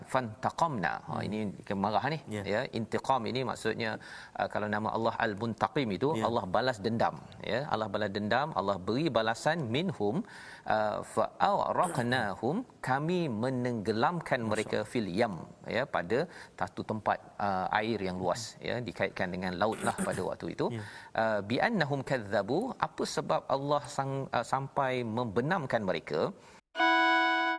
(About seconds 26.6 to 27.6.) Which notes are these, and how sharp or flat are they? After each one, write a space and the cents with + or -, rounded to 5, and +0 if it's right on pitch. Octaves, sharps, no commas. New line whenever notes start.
E4 +0 F#5 +0